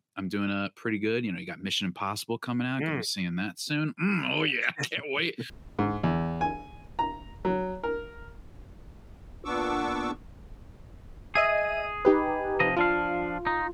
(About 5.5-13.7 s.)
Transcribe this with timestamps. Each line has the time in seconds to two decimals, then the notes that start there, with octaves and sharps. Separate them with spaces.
5.79 G#2
6.03 E2
6.41 G#5
6.99 A#5
7.45 F#3
7.84 A#4
9.44 A#2 B3 D4 C#6 D6 E6
11.35 G#4 D#5 E5 D#7
12.05 D#4 G4 B4
12.60 C3 F3 D#5
12.76 F3 D4 F4 F5
13.47 D#4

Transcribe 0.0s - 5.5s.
I'm doing a uh, pretty good. You know, you got Mission Impossible coming out. Mm. Gonna be seeing that soon. Mm, oh yeah, I can't wait.